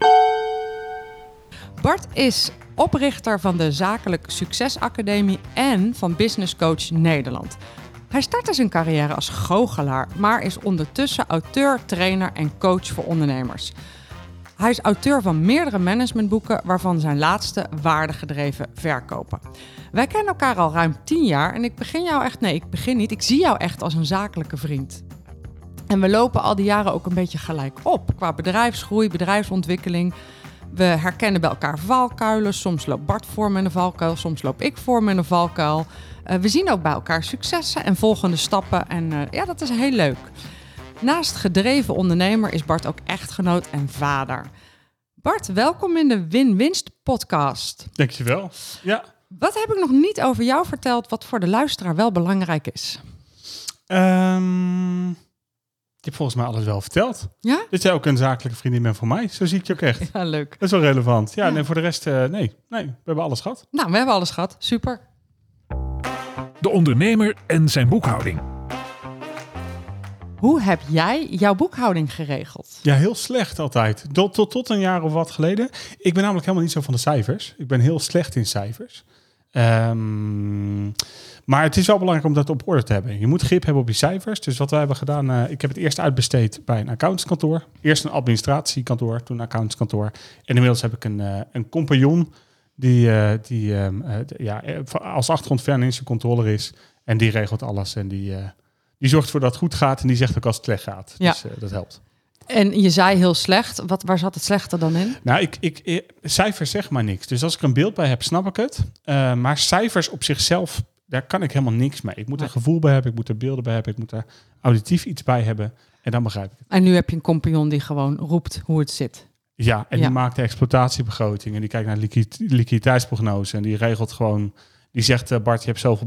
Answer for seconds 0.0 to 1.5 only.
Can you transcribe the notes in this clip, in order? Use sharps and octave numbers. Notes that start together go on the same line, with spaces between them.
A4 F#5 G6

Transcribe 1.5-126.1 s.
Bart is oprichter van de Zakelijk Succesacademie en van Business Coach Nederland. Hij startte zijn carrière als goochelaar, maar is ondertussen auteur, trainer en coach voor ondernemers. Hij is auteur van meerdere managementboeken, waarvan zijn laatste waardegedreven verkopen. Wij kennen elkaar al ruim 10 jaar en ik begin jou echt, nee, ik begin niet, ik zie jou echt als een zakelijke vriend. En we lopen al die jaren ook een beetje gelijk op qua bedrijfsgroei, bedrijfsontwikkeling. We herkennen bij elkaar valkuilen. Soms loopt Bart voor met een valkuil, soms loop ik voor met een valkuil. Eh, we zien ook bij elkaar successen en volgende stappen. En eh, ja, dat is heel leuk. Naast gedreven ondernemer is Bart ook echtgenoot en vader. Bart, welkom in de Win-Winst podcast. Dankjewel. Ja. Wat heb ik nog niet over jou verteld, wat voor de luisteraar wel belangrijk is? Ehm, ik heb volgens mij alles wel verteld. Ja? Dat jij ook een zakelijke vriendin bent voor mij. Zo zie ik je ook echt. Ja, leuk. Dat is wel relevant. Ja, Ja. en voor de rest, eh, nee. Nee, we hebben alles gehad. Nou, we hebben alles gehad. Super. De ondernemer en zijn boekhouding. Hoe heb jij jouw boekhouding geregeld? Ja, heel slecht altijd. Tot, tot, tot een jaar of wat geleden. Ik ben namelijk helemaal niet zo van de cijfers. Ik ben heel slecht in cijfers. Ehm, maar het is wel belangrijk om dat op orde te hebben. Je moet grip hebben op je cijfers. Dus wat wij hebben gedaan, eh, ik heb het eerst uitbesteed bij een accountantskantoor. Eerst een administratiekantoor, toen een accountantskantoor. En inmiddels heb ik een, eh, een compagnon die, eh, die ehm, eh, ja, als achtergrond financial controller is. En die regelt alles en die, die zorgt ervoor dat het goed gaat. En die zegt ook als het slecht gaat. Ja. Dus dat helpt. En je zei heel slecht. Wat, waar zat het slechte dan in? Nou, ik, ik, ik- cijfers zeg maar niks. Dus als ik een beeld bij heb, snap ik het. Eh, maar cijfers op zichzelf, daar kan ik helemaal niks mee. Ik moet er gevoel bij hebben, ik moet er beelden bij hebben, ik moet er auditief iets bij hebben. En dan begrijp ik het. En nu heb je een compagnon die gewoon roept hoe het zit. Ja, en Ja. die maakt de exploitatiebegroting en die kijkt naar de liquid- liquiditeitsprognose. En die regelt gewoon, die zegt, eh, Bart, je hebt zoveel